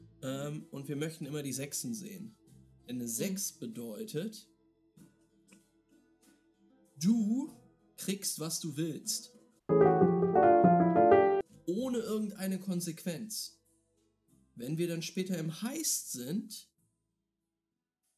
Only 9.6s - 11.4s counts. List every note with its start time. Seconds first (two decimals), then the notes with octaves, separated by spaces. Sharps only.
9.69 E3 A3 C#4 G#4
9.81 G4
9.85 F#4
10.01 F3 G4
10.22 G4
10.33 A3 D4 F#4
10.43 F4
10.64 F3 F4
10.80 E4
10.95 A3 D4 F4
11.11 G4